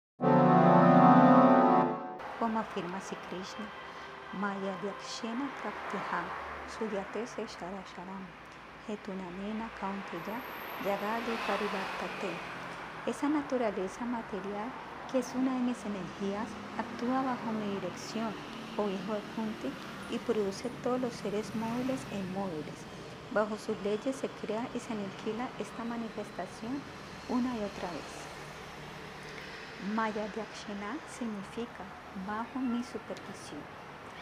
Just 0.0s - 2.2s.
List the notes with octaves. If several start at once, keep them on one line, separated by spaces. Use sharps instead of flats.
D3 F3 F#3 A3 B3 C4